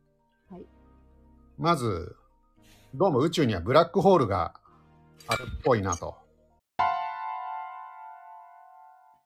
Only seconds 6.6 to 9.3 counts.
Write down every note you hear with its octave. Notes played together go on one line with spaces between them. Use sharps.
F5 F#5 A5 B5 C6